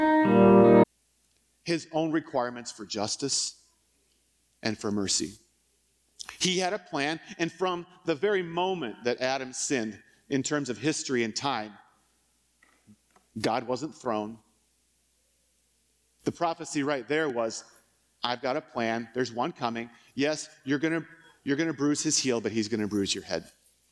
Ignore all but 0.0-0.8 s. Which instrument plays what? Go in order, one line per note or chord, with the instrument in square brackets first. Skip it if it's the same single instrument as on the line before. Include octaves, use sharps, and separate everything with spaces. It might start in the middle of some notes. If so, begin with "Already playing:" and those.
Already playing: [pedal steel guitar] D#4
[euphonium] A#2 [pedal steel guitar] G3
[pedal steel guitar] D#4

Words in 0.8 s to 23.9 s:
his own requirements for justice and for mercy. He had a plan, and from the very moment that Adam sinned, in terms of history and time, God wasn't thrown. The prophecy right there was I've got a plan. There's one coming. Yes, you're going to you're going to bruise his heel, but he's going to bruise your head.